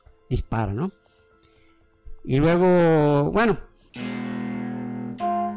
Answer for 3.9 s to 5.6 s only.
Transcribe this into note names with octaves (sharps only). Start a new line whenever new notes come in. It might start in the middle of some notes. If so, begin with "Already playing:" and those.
B2 G#3
G#2 F4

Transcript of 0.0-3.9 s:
dispara, ¿no? Y luego, bueno,